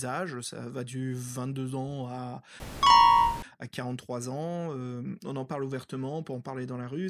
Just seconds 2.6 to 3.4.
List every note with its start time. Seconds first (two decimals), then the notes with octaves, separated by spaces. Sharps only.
2.83 C#6
2.86 B5
2.90 A#5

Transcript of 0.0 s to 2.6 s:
âges, ça va du 22 ans à,